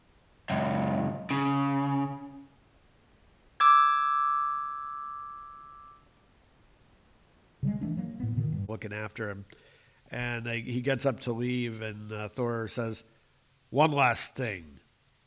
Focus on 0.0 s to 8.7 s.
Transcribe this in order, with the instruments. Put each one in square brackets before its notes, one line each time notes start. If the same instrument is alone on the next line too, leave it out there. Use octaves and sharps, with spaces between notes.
[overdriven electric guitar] C#2 F#2
C#3
[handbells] D6 E6 G#6
[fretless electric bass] C#3 G3 G#3
E3 A3 D4
F#3 A#3
A2 B3
A#2 D3 D#3
G2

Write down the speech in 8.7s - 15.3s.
looking after him. And he gets up to leave, and uh, Thor says, One last thing.